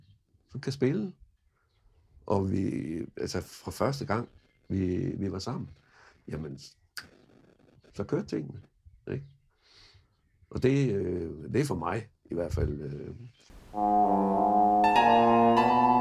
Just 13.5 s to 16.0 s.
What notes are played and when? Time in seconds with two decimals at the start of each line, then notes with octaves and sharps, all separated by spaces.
13.74 G#2
14.04 G2
14.35 G#2
14.84 A5
14.96 A#2 G#5 A#5
15.57 B2 A5 B5